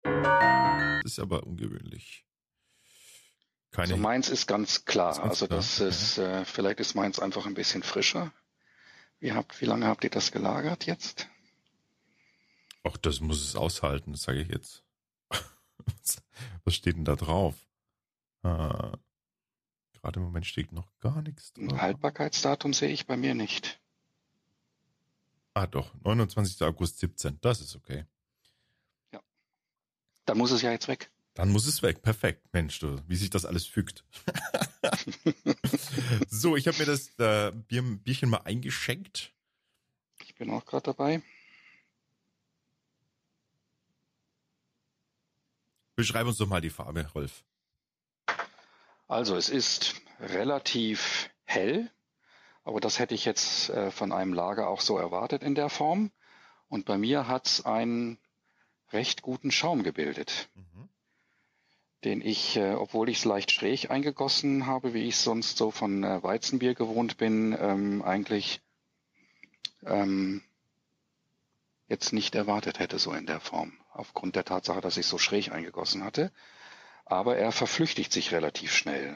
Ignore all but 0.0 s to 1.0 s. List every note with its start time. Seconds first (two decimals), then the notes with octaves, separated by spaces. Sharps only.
0.05 D2 G#2 C#3 B4
0.24 C#5 A#5 D6 F#6
0.41 C2 F5 A#6
0.65 D2
0.79 F6 A6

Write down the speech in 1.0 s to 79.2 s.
ist aber ungewöhnlich. Keine also meins ist ganz klar. Ist ganz also das klar. ist, äh, vielleicht ist meins einfach ein bisschen frischer. Wie habt, wie lange habt ihr das gelagert jetzt? Ach, das muss es aushalten, sage ich jetzt. Was steht denn da drauf? Äh, Gerade im Moment steht noch gar nichts drauf. Ein Haltbarkeitsdatum sehe ich bei mir nicht. Ah, doch, 29. August 17. Das ist okay. Ja. Dann muss es ja jetzt weg. Dann muss es weg. Perfekt. Mensch, du, wie sich das alles fügt. so, ich habe mir das äh, Bier, Bierchen mal eingeschenkt. Ich bin auch gerade dabei. Beschreib uns doch mal die Farbe, Rolf. Also es ist relativ hell, aber das hätte ich jetzt äh, von einem Lager auch so erwartet in der Form. Und bei mir hat's einen recht guten Schaum gebildet, mhm. den ich, äh, obwohl ich es leicht schräg eingegossen habe, wie ich sonst so von äh, Weizenbier gewohnt bin, ähm, eigentlich ähm, jetzt nicht erwartet hätte so in der Form, aufgrund der Tatsache, dass ich so schräg eingegossen hatte aber er verflüchtigt sich relativ schnell.